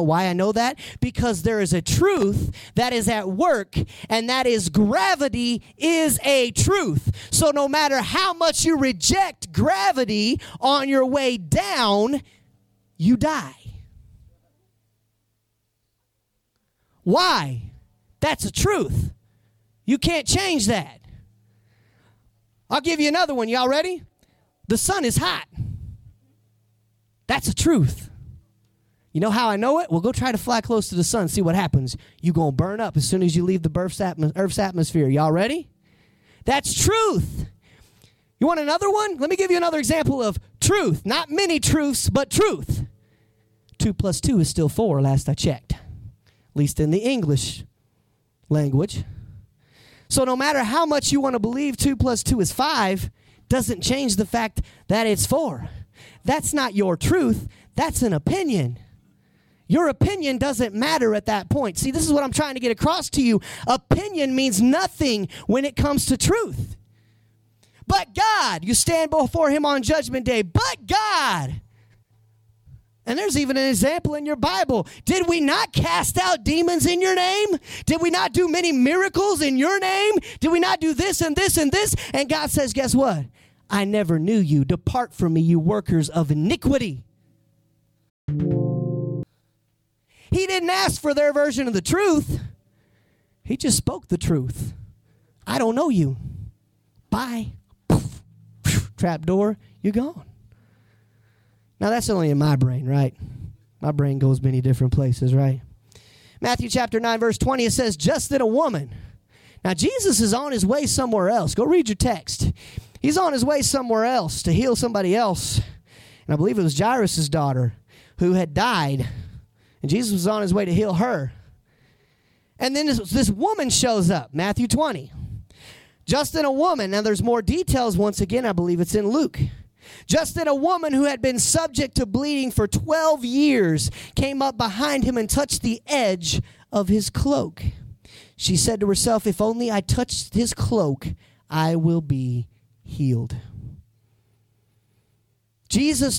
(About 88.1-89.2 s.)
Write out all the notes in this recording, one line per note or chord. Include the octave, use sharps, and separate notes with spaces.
D3
F3
B2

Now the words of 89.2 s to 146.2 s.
He didn't ask for their version of the truth, He just spoke the truth. I don't know you. Bye. Trap door, you're gone. Now, that's only in my brain, right? My brain goes many different places, right? Matthew chapter 9, verse 20, it says, just in a woman. Now, Jesus is on his way somewhere else. Go read your text. He's on his way somewhere else to heal somebody else. And I believe it was Jairus' daughter who had died. And Jesus was on his way to heal her. And then this, this woman shows up, Matthew 20. Just in a woman. Now, there's more details once again. I believe it's in Luke. Just then, a woman who had been subject to bleeding for 12 years came up behind him and touched the edge of his cloak. She said to herself, If only I touched his cloak, I will be healed. Jesus